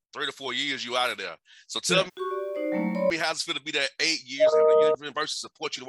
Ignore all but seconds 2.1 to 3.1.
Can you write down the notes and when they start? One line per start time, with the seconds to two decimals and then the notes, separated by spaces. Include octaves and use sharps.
2.17 F#4 G4 C#6
2.31 D5
2.55 D#4 C5 D5
2.72 F#3 G3 A3 A#3 C#4 E4
2.95 C#5 D5 B5 C6